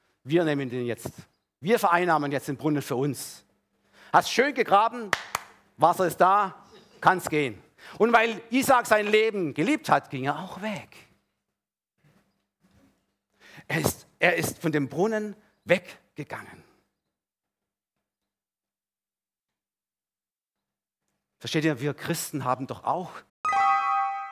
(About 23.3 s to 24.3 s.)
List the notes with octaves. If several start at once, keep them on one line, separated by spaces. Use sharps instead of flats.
G5 C#6 D#6 E6 B6